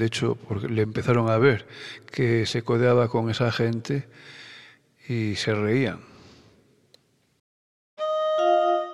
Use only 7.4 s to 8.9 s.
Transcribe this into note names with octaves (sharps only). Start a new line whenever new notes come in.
D#5
F4 F5